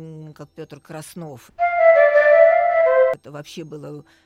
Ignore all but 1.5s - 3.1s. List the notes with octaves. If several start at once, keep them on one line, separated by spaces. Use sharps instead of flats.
F5
E5
D5
D5
E5
F5
E5
C5